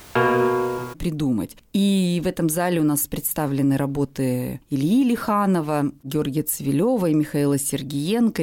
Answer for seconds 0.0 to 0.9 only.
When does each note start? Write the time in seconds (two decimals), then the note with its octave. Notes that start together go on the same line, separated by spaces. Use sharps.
0.15 B2 A#3